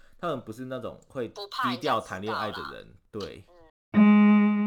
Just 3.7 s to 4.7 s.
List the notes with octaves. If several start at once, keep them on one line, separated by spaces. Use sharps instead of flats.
G#3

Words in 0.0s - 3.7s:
他们不是那种会低调谈恋爱的人，对，